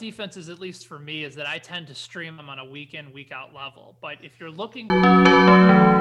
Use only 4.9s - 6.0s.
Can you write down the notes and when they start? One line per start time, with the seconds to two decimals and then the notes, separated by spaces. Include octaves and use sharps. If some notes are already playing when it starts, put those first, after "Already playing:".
Already playing: F#3 F#4 B4
5.03 C#4
5.25 F#3 F#4 B4
5.48 A3
5.69 E3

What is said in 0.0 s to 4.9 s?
defenses, at least for me, is that I tend to stream them on a week in, week out level. But if you're looking